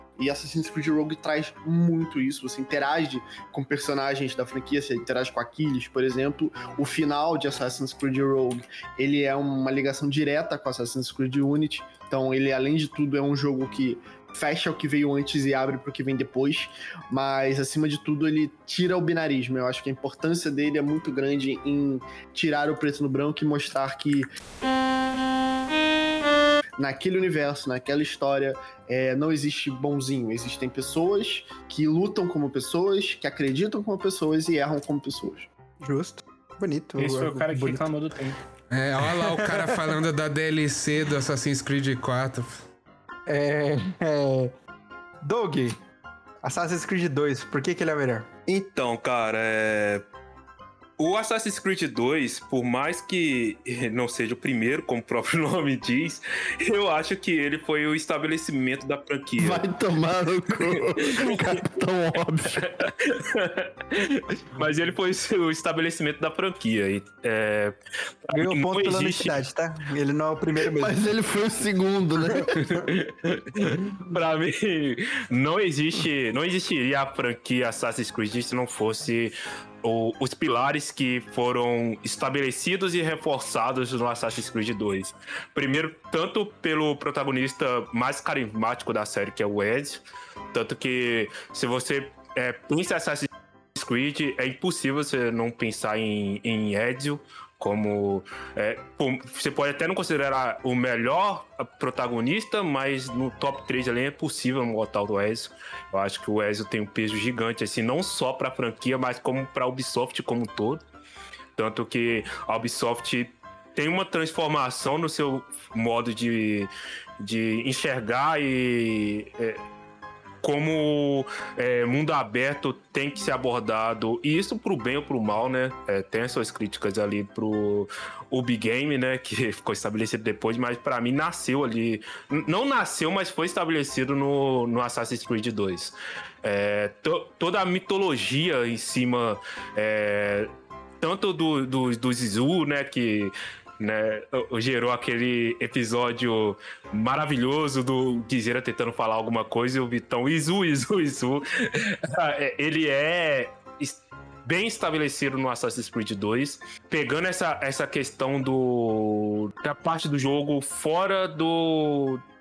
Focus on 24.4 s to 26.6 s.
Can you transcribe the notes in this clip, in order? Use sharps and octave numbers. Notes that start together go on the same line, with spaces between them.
C4
C4
D#4
D4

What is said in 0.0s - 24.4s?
E Assassin's Creed Rogue traz muito isso. Você interage com personagens da franquia, você interage com Aquiles, por exemplo. O final de Assassin's Creed Rogue, ele é uma ligação direta com Assassin's Creed Unity. Então, ele, além de tudo, é um jogo que fecha o que veio antes e abre para o que vem depois, mas acima de tudo ele tira o binarismo. Eu acho que a importância dele é muito grande em tirar o preto no branco e mostrar que